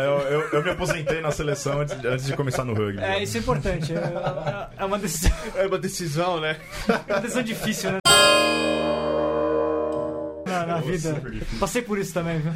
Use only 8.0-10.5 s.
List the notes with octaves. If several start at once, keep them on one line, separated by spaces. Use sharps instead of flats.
D#2 F4 G#4 D5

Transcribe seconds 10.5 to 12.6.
Na, na vida. Passei por isso também, viu?